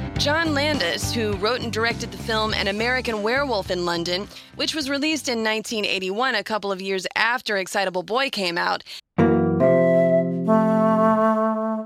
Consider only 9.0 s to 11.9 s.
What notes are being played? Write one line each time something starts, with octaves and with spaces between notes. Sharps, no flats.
F#2 E3 A#3
C3 F3 E5
A3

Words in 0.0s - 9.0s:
John Landis, who wrote and directed the film An American Werewolf in London, which was released in 1981, a couple of years after Excitable Boy came out,